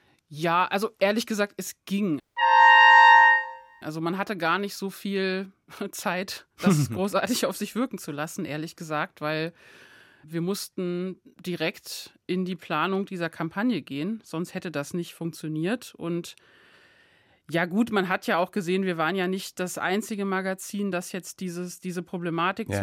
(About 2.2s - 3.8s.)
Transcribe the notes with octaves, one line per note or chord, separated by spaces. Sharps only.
C5 A5 A#5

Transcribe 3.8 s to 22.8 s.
Also man hatte gar nicht so viel Zeit, das großartig auf sich wirken zu lassen, ehrlich gesagt, weil wir mussten direkt in die Planung dieser Kampagne gehen, sonst hätte das nicht funktioniert. Und ja gut, man hat ja auch gesehen, wir waren ja nicht das einzige Magazin, das jetzt dieses, diese Problematik Ja.